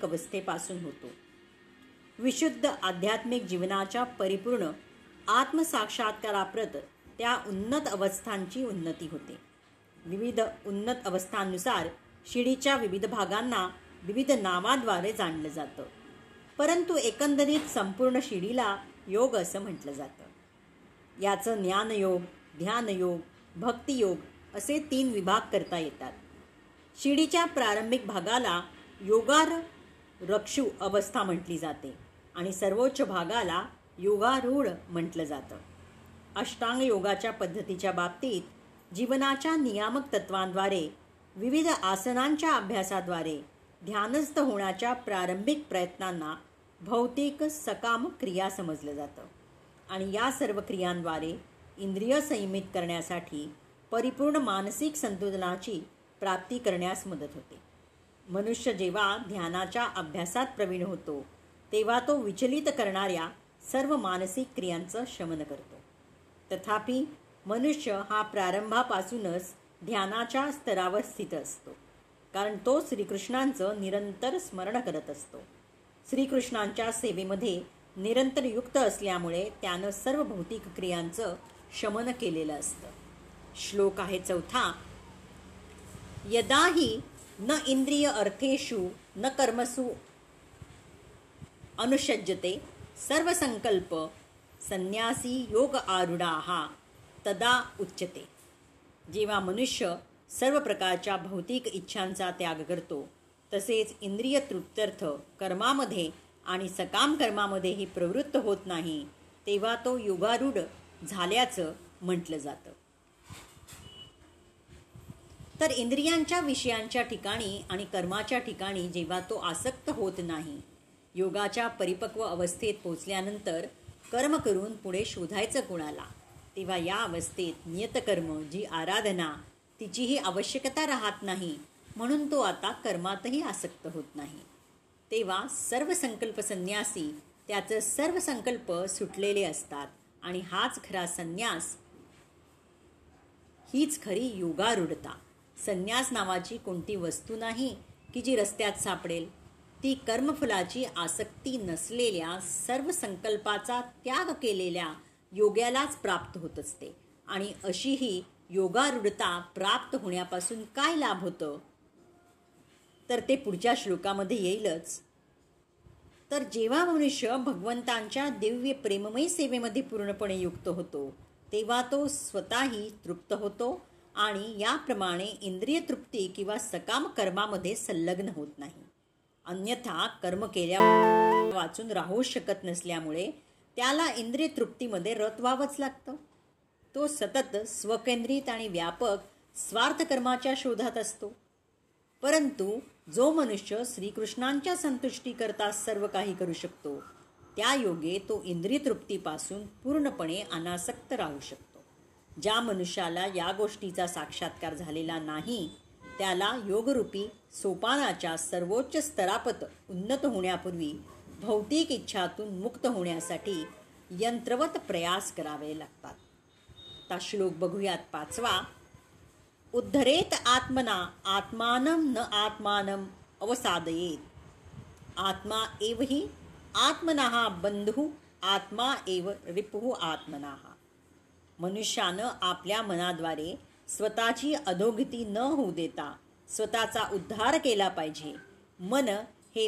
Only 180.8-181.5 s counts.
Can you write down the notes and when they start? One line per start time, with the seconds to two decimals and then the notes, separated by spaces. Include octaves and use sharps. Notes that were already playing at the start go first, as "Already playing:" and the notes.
Already playing: F3 A3 B5
181.03 A5
181.32 B5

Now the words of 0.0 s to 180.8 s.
अवस्थेपासून होतो. विशुद्ध आध्यात्मिक जीवनाच्या परिपूर्ण आत्मसाक्षात्काराप्रत त्या उन्नत अवस्थांची उन्नती होते. विविध उन्नत अवस्थांनुसार शिडीच्या विविध भागांना विविध नावाद्वारे जाणलं जातं. परंतु एकंदरीत संपूर्ण शिडीला योग असं म्हटलं जातं. याचं ज्ञानयोग ध्यानयोग भक्तियोग असे तीन विभाग करता येतात. शिडीच्या प्रारंभिक भागाला योगार रक्षू अवस्था म्हटली जाते आणि सर्वोच्च भागाला योगारूढ म्हटलं जातं. अष्टांग योगाच्या पद्धतीच्या बाबतीत जीवनाच्या नियामक तत्वांद्वारे विविध आसनांच्या अभ्यासाद्वारे ध्यानस्थ होण्याच्या प्रारंभिक प्रयत्नांना भौतिक सकाम क्रिया समजलं जातं. आणि या सर्व क्रियांद्वारे इंद्रिय संयमित करण्यासाठी परिपूर्ण मानसिक संतुलनाची प्राप्ती करण्यास मदत होते. मनुष्य जेव्हा ध्यानाच्या अभ्यासात प्रवीण होतो तेव्हा तो विचलित करणाऱ्या सर्व मानसिक क्रियांचं शमन करतो. तथापि मनुष्य हा प्रारंभापासूनच ध्यानाच्या स्तरावर स्थित असतो. कारण तो श्रीकृष्णांचं निरंतर स्मरण करत असतो. श्रीकृष्णांच्या सेवेमध्ये निरंतर युक्त असल्यामुळे त्यानं सर्व भौतिक क्रियांचं शमन केलेलं असतं. श्लोक आहे चौथा. यदाही न इंद्रिय अर्थेषु न कर्मसु अनुषज्यते सर्व संकल्प संन्यासी योग आरुढा तदा उच्यते. जेव्हा मनुष्य सर्व प्रकारच्या भौतिक इच्छांचा त्याग करतो. तसेच इंद्रिय तृप्त्यर्थ कर्मामध्ये आणि सकाम कर्मामध्येही प्रवृत्त होत नाही तेव्हा तो युगारूढ झाल्याचं म्हटलं जातं. तर इंद्रियांच्या विषयांच्या ठिकाणी आणि कर्माच्या ठिकाणी जेव्हा तो आसक्त होत नाही योगाच्या परिपक्व अवस्थेत पोचल्यानंतर कर्म करून पुढे शोधायचं कोणाला तेव्हा या अवस्थेत नियतकर्म जी आराधना तिचीही आवश्यकता राहत नाही म्हणून तो आता कर्मातही आसक्त होत नाही. तेव्हा सर्व संकल्प संन्यासी त्याचं सर्व संकल्प सुटलेले असतात आणि हाच खरा संन्यास हीच खरी योगारूढता. संन्यास नावाची कोणती वस्तू नाही की जी रस्त्यात सापडेल. ती कर्मफलाची आसक्ती नसलेल्या सर्व संकल्पाचा त्याग केलेल्या योग्यालाच प्राप्त होत असते. आणि अशी ही योगारूढता प्राप्त होण्यापासून काय लाभ होतं? तर ते पुढच्या श्लोकामध्ये येईलच. तर जेव्हा मनुष्य भगवंतांच्या दिव्य प्रेममयी सेवेमध्ये पूर्णपणे युक्त होतो तेव्हा तो स्वतःही तृप्त होतो आणि याप्रमाणे इंद्रिय तृप्ती किंवा सकाम कर्मामध्ये संलग्न होत नाही. अन्यथा कर्म केल्या